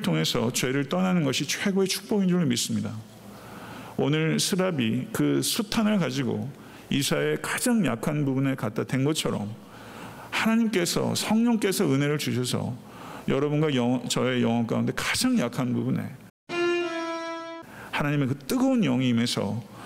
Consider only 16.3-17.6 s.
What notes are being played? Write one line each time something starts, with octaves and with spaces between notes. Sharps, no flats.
F4
E4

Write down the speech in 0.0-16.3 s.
통해서 죄를 떠나는 것이 최고의 축복인 줄 믿습니다. 오늘 스랍이 그 수탄을 가지고 이사의 가장 약한 부분에 갖다 댄 것처럼 하나님께서 성령께서 은혜를 주셔서 여러분과 영, 저의 영혼 가운데 가장 약한 부분에